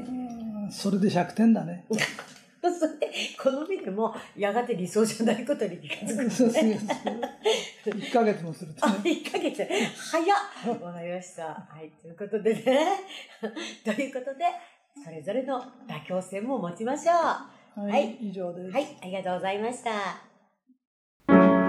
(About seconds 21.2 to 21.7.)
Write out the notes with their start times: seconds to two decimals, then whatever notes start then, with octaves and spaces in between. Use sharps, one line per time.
21.29 F#3 A3 C#4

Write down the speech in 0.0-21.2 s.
うんそれで100点だね。それで、好みでも、やがて理想じゃないことに気がつくん ですね。そう。1ヶ月もするとあ、ね。1ヶ月。早っわかりました。はい、ということでね。ということで、それぞれの妥協線も持ちましょう。ははい、以上です。い、ありがとうございました。